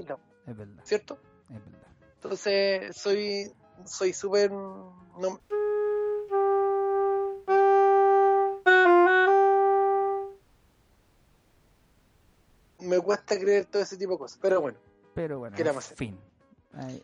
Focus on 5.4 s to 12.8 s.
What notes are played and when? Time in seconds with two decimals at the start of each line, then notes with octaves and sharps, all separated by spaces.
5.52 G#4
6.31 G4
7.49 G4
8.67 F#4
8.86 F4
9.07 F#4
9.27 G4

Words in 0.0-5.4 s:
¿no? Es verdad, ¿cierto? es verdad. Entonces, soy soy súper. No,